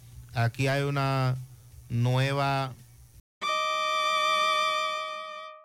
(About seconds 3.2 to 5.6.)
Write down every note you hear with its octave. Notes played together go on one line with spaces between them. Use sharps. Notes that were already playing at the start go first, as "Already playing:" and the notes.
D#5 D6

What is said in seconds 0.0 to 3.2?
aquí hay una nueva